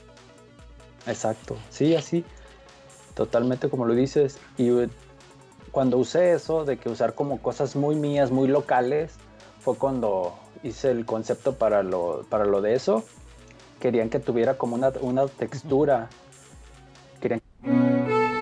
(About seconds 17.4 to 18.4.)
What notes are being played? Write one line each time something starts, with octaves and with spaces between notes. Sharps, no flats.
B2 B3 C#4
A4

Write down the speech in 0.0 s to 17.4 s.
Exacto, sí, así. Totalmente como lo dices. Y eh, cuando usé eso de que usar como cosas muy mías, muy locales, fue cuando hice el concepto para lo, para lo de eso. Querían que tuviera como una, una textura querían